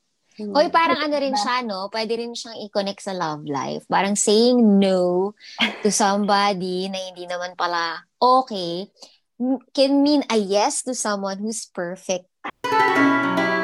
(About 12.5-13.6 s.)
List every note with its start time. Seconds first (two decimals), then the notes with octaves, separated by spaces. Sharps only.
12.64 B4
12.72 A4
12.79 G4
12.88 F#4
12.95 B2 C#4 E4
13.23 F#3
13.37 E4 G4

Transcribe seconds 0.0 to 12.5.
Hoy, parang ano rin siya, no? Pwede rin siyang i-connect sa love life. Parang saying no to somebody na hindi naman pala okay can mean a yes to someone who's perfect